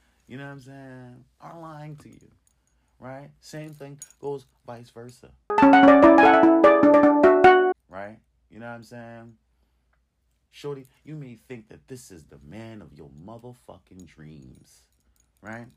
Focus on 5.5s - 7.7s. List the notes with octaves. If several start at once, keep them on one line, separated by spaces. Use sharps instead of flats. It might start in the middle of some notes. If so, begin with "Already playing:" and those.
Already playing: G#4
C#4 A5
F#5
C#4 D5
E4 D5
G#5
A4 F#5
E5
E4
G#4 D5
D4
D5
D4
F#4 E5
F#4 F#5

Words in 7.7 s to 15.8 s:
Right? You know what I'm saying? Shorty, you may think that this is the man of your motherfucking dreams. Right?